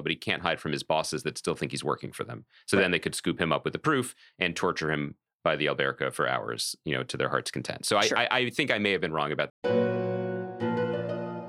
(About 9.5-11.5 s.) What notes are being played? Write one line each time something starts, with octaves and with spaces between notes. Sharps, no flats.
A#2 F#3 B4
A#2 F3 B4
B4
D5
D#5